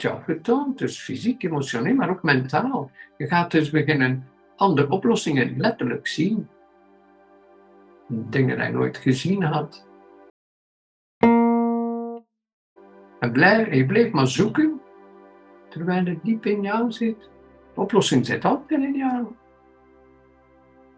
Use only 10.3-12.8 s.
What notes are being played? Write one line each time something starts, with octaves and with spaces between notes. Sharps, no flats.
A#3